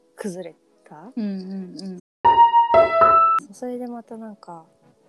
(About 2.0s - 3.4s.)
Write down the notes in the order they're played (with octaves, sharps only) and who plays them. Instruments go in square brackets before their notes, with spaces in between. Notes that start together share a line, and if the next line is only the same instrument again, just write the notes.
[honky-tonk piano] A#5
E5
E6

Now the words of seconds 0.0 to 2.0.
崩れた、うんうんうん。